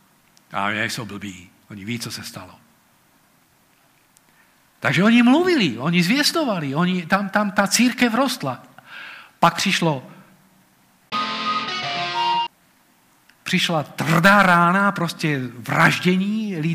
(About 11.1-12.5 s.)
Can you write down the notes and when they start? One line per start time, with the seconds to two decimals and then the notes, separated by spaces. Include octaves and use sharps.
11.13 A3 C4 D#6
11.68 F#4 F#5
11.83 C#3 D5 F5
11.95 F3
12.13 A#5